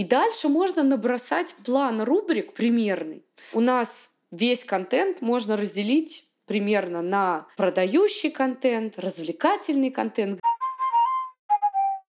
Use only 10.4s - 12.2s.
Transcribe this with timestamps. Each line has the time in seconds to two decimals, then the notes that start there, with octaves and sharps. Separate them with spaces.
10.44 A#5
10.61 C6
10.79 C6
10.92 A#5
11.05 C6
11.49 G#5
11.62 G#5
11.73 G5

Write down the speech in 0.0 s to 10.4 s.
дальше можно набросать план рубрик примерный. У нас весь контент можно разделить примерно на продающий контент, развлекательный контент,